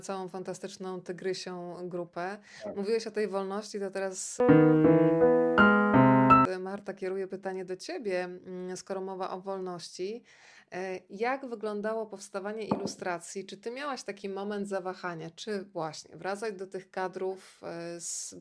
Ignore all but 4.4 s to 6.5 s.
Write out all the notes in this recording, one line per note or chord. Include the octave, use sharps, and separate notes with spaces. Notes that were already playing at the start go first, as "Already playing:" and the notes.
Already playing: B3
D#3
E3
B3
G#3 F6
C3
E6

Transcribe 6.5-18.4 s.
e, Marta kieruje pytanie do Ciebie, mm, skoro mowa o wolności. E, jak wyglądało powstawanie ilustracji? Czy Ty miałaś taki moment zawahania? Czy właśnie wracać do tych kadrów e, z,